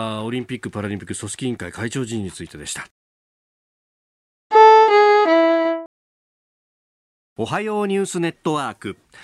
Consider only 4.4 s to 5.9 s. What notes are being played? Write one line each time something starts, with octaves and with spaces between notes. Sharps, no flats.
A4
G#4
E4